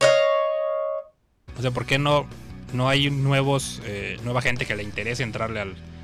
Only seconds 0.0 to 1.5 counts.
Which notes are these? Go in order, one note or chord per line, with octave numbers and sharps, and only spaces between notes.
C#5 D#5 F5